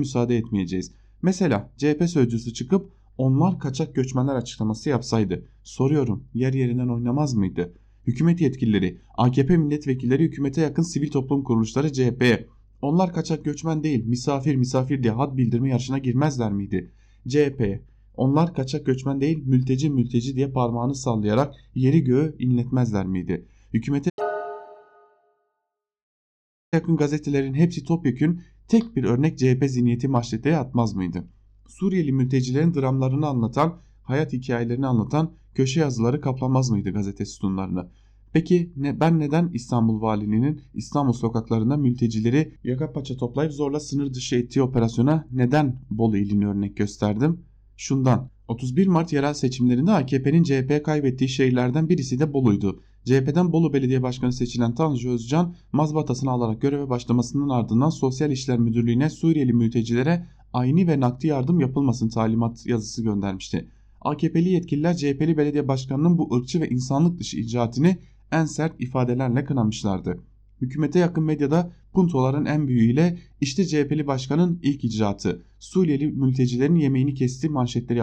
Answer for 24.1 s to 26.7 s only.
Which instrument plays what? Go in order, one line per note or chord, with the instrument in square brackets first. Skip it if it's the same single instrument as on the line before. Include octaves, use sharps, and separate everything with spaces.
[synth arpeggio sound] G#4 D#5 F5 A5 D#6 F#6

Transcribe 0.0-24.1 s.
müsaade etmeyeceğiz. Mesela CHP sözcüsü çıkıp onlar kaçak göçmenler açıklaması yapsaydı. Soruyorum yer yerinden oynamaz mıydı? Hükümet yetkilileri, AKP milletvekilleri hükümete yakın sivil toplum kuruluşları CHP'ye onlar kaçak göçmen değil misafir misafir diye had bildirme yarışına girmezler miydi? CHP onlar kaçak göçmen değil mülteci mülteci diye parmağını sallayarak yeri göğü inletmezler miydi? Hükümete